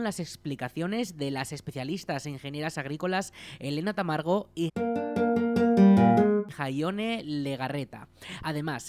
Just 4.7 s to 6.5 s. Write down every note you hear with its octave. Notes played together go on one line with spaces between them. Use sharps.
A#3
D4
A#3
A#3
A#3
G3
A#2
G#3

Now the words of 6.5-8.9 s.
Jaione Legarreta. Además,